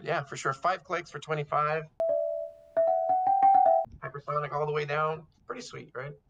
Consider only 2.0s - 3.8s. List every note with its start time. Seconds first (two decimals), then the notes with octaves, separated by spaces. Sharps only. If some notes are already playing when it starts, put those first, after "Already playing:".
Already playing: E5
2.09 D5
2.77 E5
2.87 F#5
3.09 F#5
3.27 G5
3.43 G5
3.54 F#5
3.66 E5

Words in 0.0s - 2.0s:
Yeah, for sure. Five clicks for twenty five,